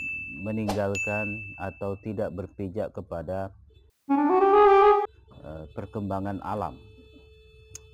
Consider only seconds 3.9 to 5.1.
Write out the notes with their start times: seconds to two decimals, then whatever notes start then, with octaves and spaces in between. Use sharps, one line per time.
4.10 C#4
4.17 D4
4.30 F#4
4.41 G4
4.53 G#4
4.66 G4
4.82 G#4